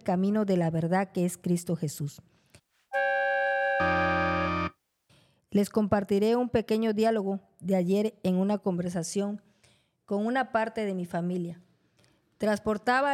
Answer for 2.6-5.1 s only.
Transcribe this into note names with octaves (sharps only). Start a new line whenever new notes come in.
C#5 G5
F2 D#4 D5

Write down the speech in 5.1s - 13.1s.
Les compartiré un pequeño diálogo de ayer en una conversación con una parte de mi familia. Transportaba